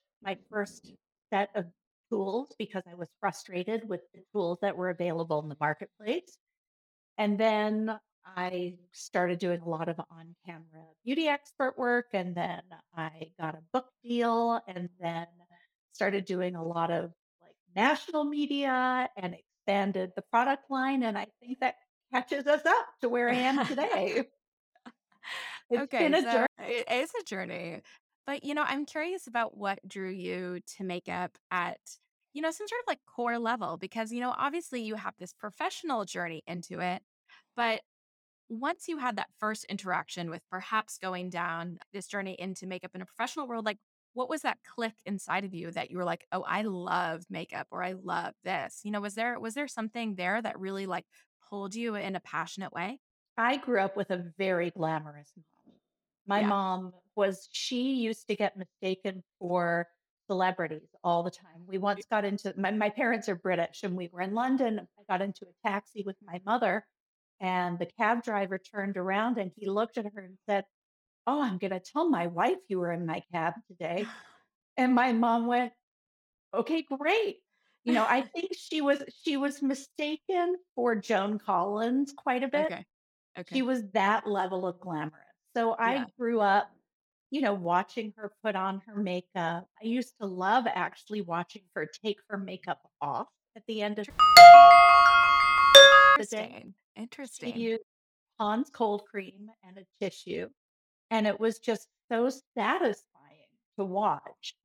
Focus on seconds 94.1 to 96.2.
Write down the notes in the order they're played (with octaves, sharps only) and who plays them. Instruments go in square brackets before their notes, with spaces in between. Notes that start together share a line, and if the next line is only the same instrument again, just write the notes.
[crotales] D#6
[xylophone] F5 [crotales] F6
[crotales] C#6
C7
C#6
F6
C#6
C7
C#6
[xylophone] C#5 [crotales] G#6
[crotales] D#6